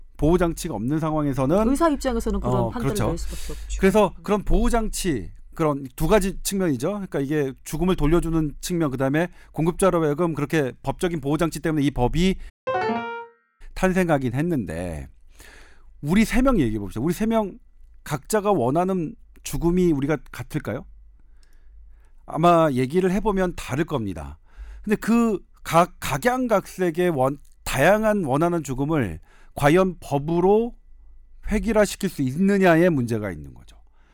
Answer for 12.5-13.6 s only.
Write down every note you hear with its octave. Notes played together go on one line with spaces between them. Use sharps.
C5
F#4
A4
A#3
A#4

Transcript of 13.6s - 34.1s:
탄생하긴 했는데 우리 세 명 얘기해 봅시다. 우리 세 명 각자가 원하는 죽음이 우리가 같을까요? 아마 얘기를 해보면 다를 겁니다. 근데 그 각 각양각색의 원 다양한 원하는 죽음을 과연 법으로 획일화시킬 수 있느냐의 문제가 있는 거죠.